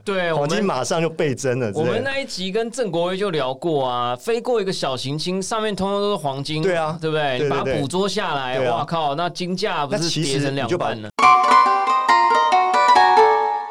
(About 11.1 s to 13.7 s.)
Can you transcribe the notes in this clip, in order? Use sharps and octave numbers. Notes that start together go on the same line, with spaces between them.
C#6
F#4 C6 D6
B4 D5 C6 C#6 D6
G4
C5 D#5
F4 A#5 C6
A#4 D#5
F#4
B4 D5
B5
F#4 G#5 A#5
A4 D5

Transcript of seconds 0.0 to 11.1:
对，黄金马上就倍增了。我们那一集跟郑国威就聊过啊，飞过一个小行星，上面通通都是黄金。对啊，对不对？你把它捕捉下来，哇靠，那金价不是跌成两半了？